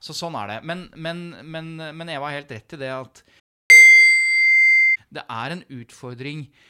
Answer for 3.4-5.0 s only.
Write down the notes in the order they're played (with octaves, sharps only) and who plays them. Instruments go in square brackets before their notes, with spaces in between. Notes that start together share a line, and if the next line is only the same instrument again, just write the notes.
[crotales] C7